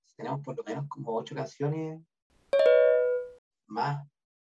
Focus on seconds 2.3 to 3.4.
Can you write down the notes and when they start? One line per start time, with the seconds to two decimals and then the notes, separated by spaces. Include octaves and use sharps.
2.53 C#5
2.59 D#5
2.66 B4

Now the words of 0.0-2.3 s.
Tenemos por lo menos como ocho canciones